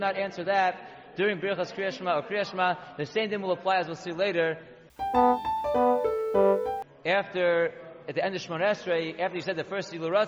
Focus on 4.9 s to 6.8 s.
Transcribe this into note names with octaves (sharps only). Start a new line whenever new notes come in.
G5
B3 A5
A5
D5
B3 B4
A4
G3 B4
G5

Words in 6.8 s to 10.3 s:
after, at the end of Shemon Esrei, after you said the first Yilu